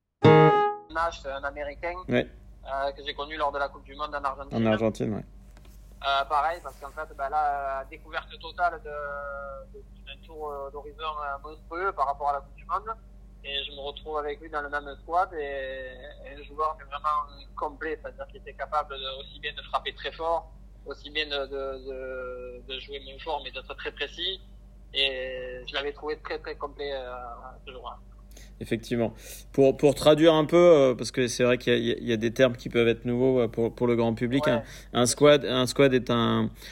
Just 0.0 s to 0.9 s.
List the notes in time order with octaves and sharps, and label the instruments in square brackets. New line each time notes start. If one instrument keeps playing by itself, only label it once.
[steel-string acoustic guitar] D#3 [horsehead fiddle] G#4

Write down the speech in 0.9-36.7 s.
Nash, un Américain Ouais. euh, que j'ai connu lors de la Coupe du Monde en Argentine. En Argentine, ouais. Euh, pareil, parce qu'en fait, bah, là, euh, découverte totale de, de- d'un tour euh, d'horizon euh, monstrueux par rapport à la Coupe du Monde. Et je me retrouve avec lui dans le même squad et, et le joueur est vraiment complet, c'est-à-dire qu'il était capable de, aussi bien de frapper très fort, aussi bien de, de, de, de jouer moins fort, mais d'être très précis. Et je l'avais trouvé très très complet euh, ce jour-là. Effectivement. Pour, pour traduire un peu, euh, parce que c'est vrai qu'il y, y a- il y a des termes qui peuvent être nouveaux pour, pour le grand public. Ouais. Un, un squad, un squad est un,